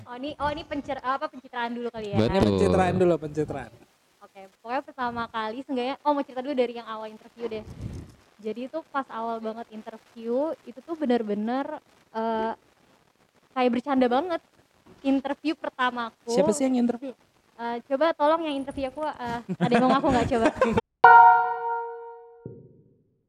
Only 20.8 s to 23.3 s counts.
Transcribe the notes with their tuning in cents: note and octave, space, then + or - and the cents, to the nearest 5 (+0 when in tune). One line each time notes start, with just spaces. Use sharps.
A#4 +0 F#5 -10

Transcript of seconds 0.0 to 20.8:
Oh ini oh ini pencer apa pencitraan dulu kali ya. Betul. Pencitraan dulu, pencitraan. Oke, pokoknya pertama kali seenggaknya oh mau cerita dulu dari yang awal interview deh. Jadi itu pas awal banget interview itu tuh bener-bener eh, kayak bercanda banget. Interview pertamaku. Siapa sih yang interview? Eh, coba tolong yang interview aku eh, ada yang mau ngaku nggak coba?